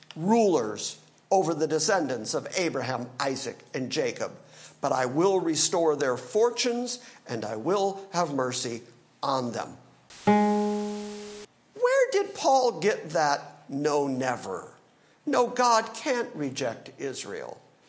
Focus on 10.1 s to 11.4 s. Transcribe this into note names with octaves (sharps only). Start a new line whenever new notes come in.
G#3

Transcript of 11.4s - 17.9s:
Where did Paul get that no, never? No, God can't reject Israel